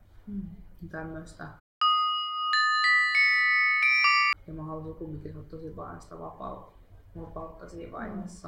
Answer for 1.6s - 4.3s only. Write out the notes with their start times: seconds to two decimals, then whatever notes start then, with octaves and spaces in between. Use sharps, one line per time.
1.81 D#6
2.53 A6
2.84 B6
3.15 C#7
3.83 D7
4.04 D6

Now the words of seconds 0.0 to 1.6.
Mm. Tämmöistä.